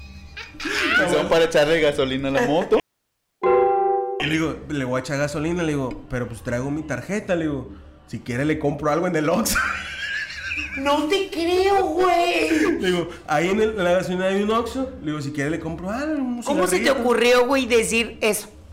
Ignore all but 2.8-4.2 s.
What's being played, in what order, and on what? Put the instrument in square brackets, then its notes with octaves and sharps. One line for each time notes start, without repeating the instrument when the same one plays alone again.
[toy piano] F#4 B4 [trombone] G4